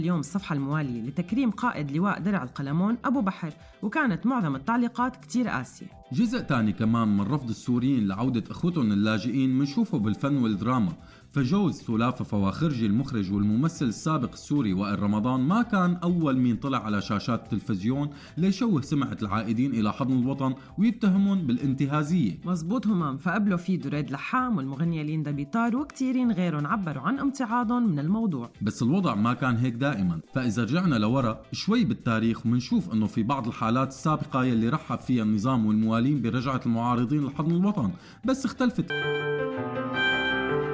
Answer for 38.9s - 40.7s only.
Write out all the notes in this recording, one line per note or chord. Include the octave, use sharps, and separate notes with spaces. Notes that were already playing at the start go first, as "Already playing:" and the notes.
Already playing: D3 G5
D3
D3
C4
B2
C4
C2 G5
C2
C3
D3